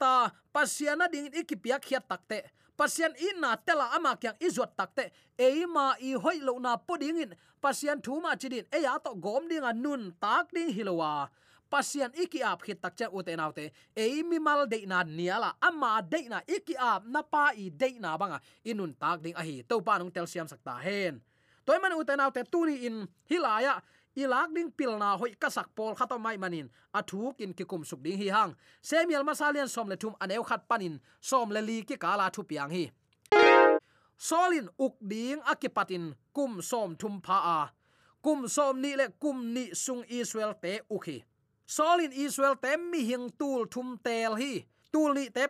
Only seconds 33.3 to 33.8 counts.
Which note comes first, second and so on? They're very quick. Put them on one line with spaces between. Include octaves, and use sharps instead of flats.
G#4 F4 A#4 D#4 C5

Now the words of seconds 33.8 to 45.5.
Solin uk ding akipatin, kum som thum pha a. Kum som ni le kum ni sung israel te ukhi solin israel te mi hing tul thum tel hi. Tul ni te